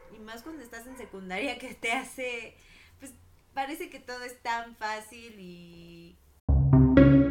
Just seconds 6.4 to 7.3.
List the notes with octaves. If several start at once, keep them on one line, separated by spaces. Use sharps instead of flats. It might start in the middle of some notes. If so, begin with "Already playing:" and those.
C#2
C3
C#2 C#4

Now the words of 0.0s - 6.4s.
Y más cuando estás en secundaria que te hace, pues parece que todo es tan fácil y